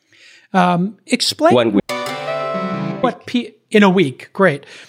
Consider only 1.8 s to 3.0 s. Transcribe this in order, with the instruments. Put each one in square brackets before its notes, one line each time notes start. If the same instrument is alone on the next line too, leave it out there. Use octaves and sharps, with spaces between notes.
[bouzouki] B3 [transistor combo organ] F#4 C#6 [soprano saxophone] D5
[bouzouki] D3 C4 [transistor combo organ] G4
[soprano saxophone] E5
[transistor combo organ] F#3 G3
C#3 E3 G3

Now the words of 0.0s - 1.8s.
Um, explain One week.